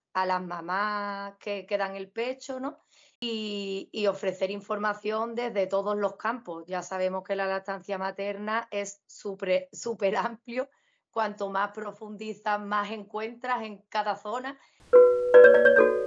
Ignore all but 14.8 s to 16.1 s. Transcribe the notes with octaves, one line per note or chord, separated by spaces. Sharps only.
F#4 B4
F#4 B4 D5
C#5
D5
C#5
F#4 A4 C#5